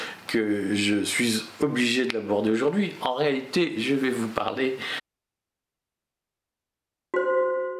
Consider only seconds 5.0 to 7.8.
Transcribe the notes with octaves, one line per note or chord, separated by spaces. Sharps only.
F#4 C5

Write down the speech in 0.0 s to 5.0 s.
que je suis obligé de l'aborder aujourd'hui. En réalité, je vais vous parler